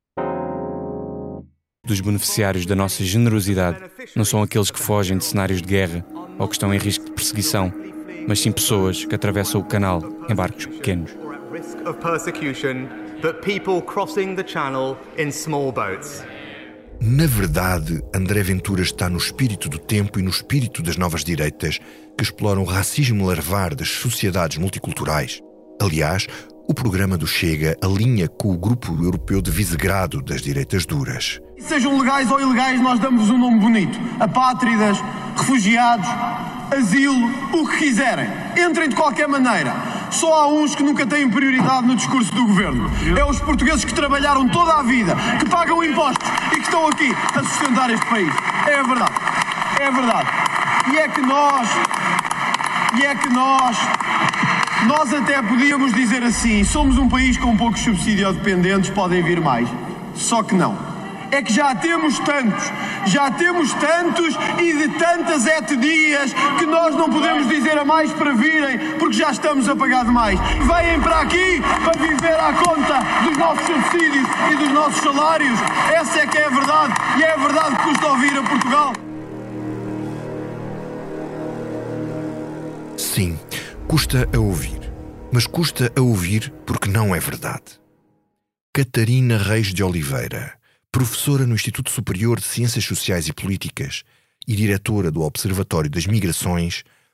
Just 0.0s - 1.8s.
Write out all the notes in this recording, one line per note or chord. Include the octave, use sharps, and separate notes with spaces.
E2 C#3 F#3 G#3 C4 D#4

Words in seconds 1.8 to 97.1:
dos beneficiários da nossa generosidade não são aqueles que fogem de cenários de guerra ou que estão em risco de perseguição, mas sim pessoas que atravessam o canal em barcos pequenos. Na verdade, André Ventura está no espírito do tempo e no espírito das novas direitas que exploram o racismo larvar das sociedades multiculturais. Aliás, o programa do Chega alinha com o Grupo Europeu de Visegrado das Direitas Duras. Sejam legais ou ilegais, nós damos um nome bonito. Apátridas, refugiados, asilo, o que quiserem. Entrem de qualquer maneira. Só há uns que nunca têm prioridade no discurso do governo. É os portugueses que trabalharam toda a vida, que pagam impostos e que estão aqui a sustentar este país. É verdade. É verdade. E é que nós. E é que nós. Nós até podíamos dizer assim: somos um país com poucos subsídio-dependentes, podem vir mais. Só que não é que já temos tantos, já temos tantos e de tantas etnias que nós não podemos dizer a mais para virem, porque já estamos a pagar demais. Vêm para aqui para viver à conta dos nossos subsídios e dos nossos salários. Essa é que é a verdade e é a verdade que custa ouvir a Portugal. Sim, custa a ouvir. Mas custa a ouvir porque não é verdade. Catarina Reis de Oliveira professora no Instituto Superior de Ciências Sociais e Políticas e diretora do Observatório das Migrações,